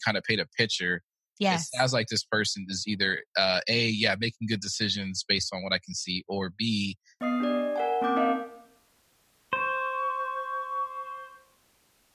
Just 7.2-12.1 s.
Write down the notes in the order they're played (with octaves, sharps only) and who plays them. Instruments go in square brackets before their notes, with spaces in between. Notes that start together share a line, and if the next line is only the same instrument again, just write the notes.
[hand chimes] B3 D#5 D#6 C7
D4 G4 D5
A#4 F#5 G#5
A#3 C4 C#4 D6 G6
D#4 A#4 D#5 F5
[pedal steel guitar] C5 [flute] C#6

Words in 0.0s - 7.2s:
kind of paint a picture." Yes, it sounds like this person is either uh, a yeah making good decisions based on what I can see, or b